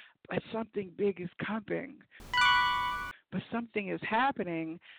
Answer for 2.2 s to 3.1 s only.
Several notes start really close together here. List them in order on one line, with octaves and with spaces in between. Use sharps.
B5 F#6 D6 C#6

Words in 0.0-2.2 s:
but something big is coming,